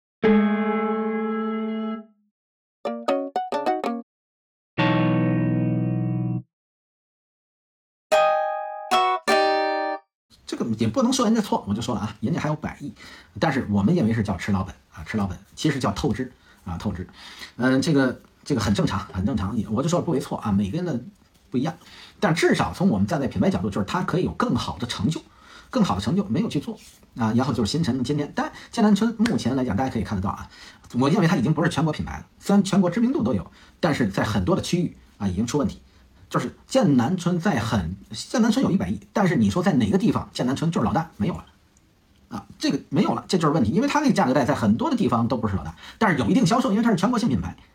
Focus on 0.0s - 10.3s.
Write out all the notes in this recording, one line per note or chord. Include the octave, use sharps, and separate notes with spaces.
G#3 A3 G#4 A4
A#3 D5
C#4 F#4 D#5
F#5
C#3 D4
D#4 F#4 F#5
A#3 C#4
B1 E3 B3 D#4 C#5 A5
D#5 G5 G#5 D#6
F#4 B4 E5 C#6
D#4 E4 G4 D5